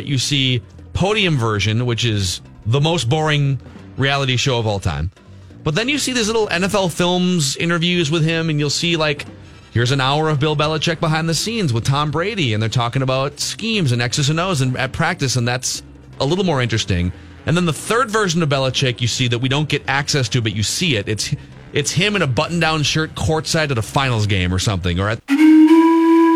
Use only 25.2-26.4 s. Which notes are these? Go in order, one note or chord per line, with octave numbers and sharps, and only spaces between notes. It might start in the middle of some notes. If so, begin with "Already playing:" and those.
C#4
D#4
E4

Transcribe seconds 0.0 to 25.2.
You see podium version, which is the most boring reality show of all time. But then you see these little NFL films interviews with him, and you'll see like, here's an hour of Bill Belichick behind the scenes with Tom Brady, and they're talking about schemes and X's and O's and at practice, and that's a little more interesting. And then the third version of Belichick you see that we don't get access to, but you see it. It's it's him in a button-down shirt courtside at a finals game or something, or at